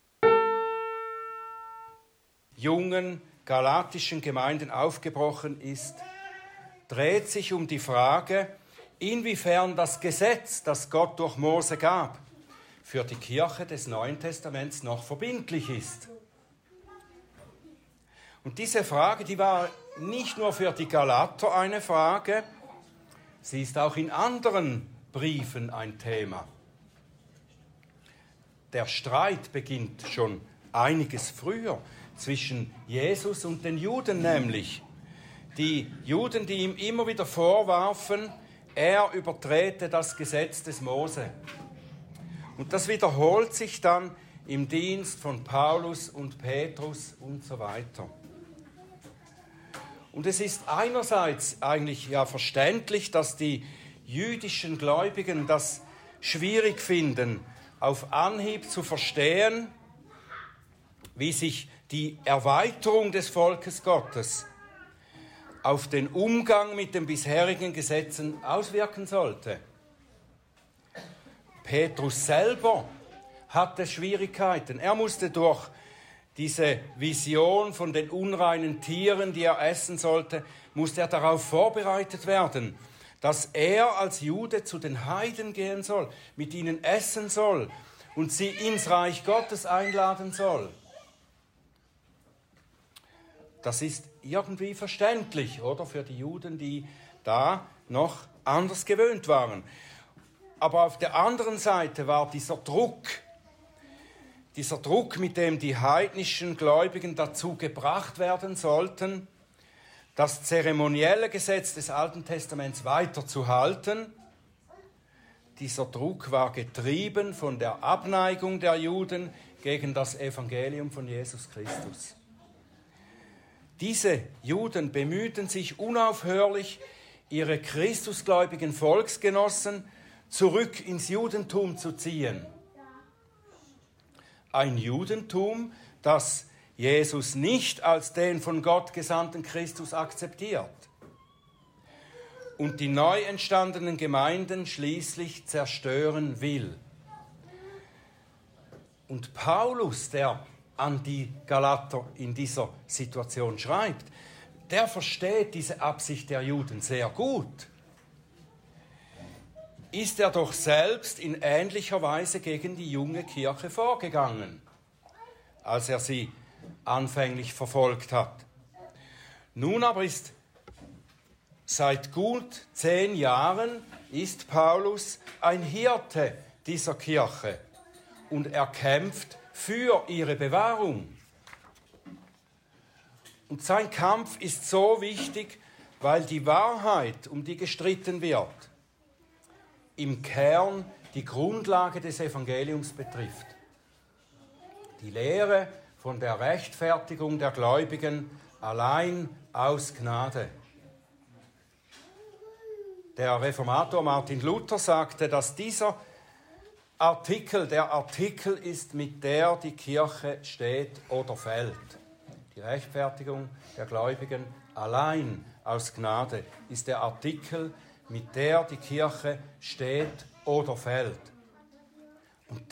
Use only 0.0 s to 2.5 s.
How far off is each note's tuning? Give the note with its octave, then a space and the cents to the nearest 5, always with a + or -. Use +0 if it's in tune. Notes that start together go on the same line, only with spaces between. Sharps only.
A4 +35